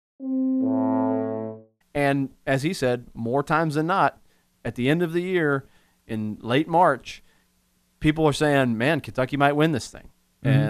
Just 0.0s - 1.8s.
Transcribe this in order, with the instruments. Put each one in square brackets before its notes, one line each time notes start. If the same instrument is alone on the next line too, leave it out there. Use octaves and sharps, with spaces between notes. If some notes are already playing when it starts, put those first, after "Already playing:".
[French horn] C4
[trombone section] A2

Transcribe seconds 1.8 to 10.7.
And as he said, more times than not, at the end of the year, in late March, people are saying, "Man, Kentucky might win this thing," Mhm.